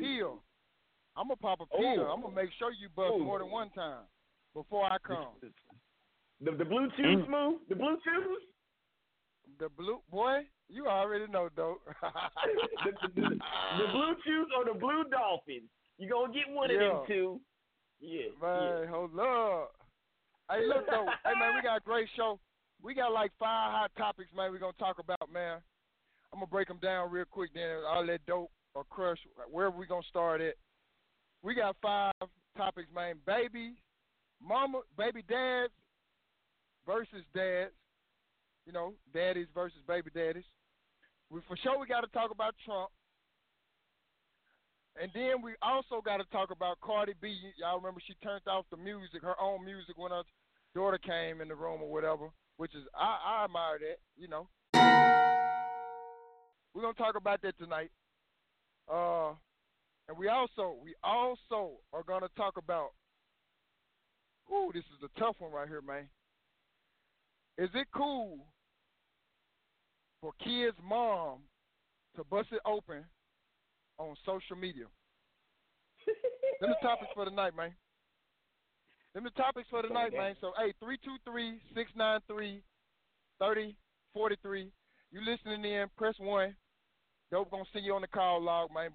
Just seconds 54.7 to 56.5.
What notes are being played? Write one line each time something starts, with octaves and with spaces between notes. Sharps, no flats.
A#4 F#5 B5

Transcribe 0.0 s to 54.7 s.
pill. I'm gonna pop a pill. Oh. I'm gonna make sure you bust Oh. more than one time before I come. The the Bluetooth Mm. smooth. The Bluetooth. The blue boy, you already know, though. the, the, the, the Bluetooth or the Blue Dolphins. You gonna get one of them two. Yeah. Man, hold up. Hey, look though. hey man, we got a great show. We got like five hot topics, man. We're gonna talk about, man. I'm gonna break them down real quick. Then I'll let dope or crush wherever we gonna start at. We got five topics, man. Baby, mama, baby dads versus dads. You know, daddies versus baby daddies. We for sure we got to talk about Trump. And then we also got to talk about Cardi B. Y'all remember she turned off the music, her own music, when her daughter came in the room or whatever. Which is I, I admire that. You know,